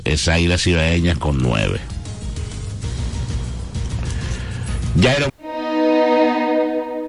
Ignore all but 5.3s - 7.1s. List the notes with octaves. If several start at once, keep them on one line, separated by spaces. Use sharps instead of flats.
B3 D#4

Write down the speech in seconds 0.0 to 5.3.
es Águilas Cibaeñas con 9. Jairo